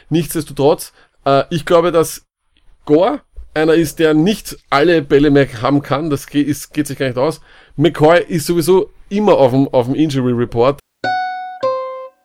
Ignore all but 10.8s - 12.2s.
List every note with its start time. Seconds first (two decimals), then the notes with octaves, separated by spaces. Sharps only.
11.04 F#5
11.63 C5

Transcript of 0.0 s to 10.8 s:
Nichtsdestotrotz, äh, ich glaube, dass Gore einer ist, der nicht alle Bälle mehr haben kann. Das geht, ist, geht sich gar nicht aus. McCoy ist sowieso immer auf dem, auf dem Injury Report.